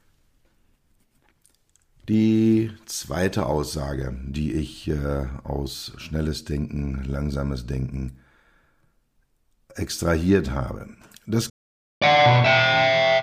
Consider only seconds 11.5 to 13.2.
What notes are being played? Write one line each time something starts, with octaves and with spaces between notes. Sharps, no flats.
D5 F#5
B2
E5 G5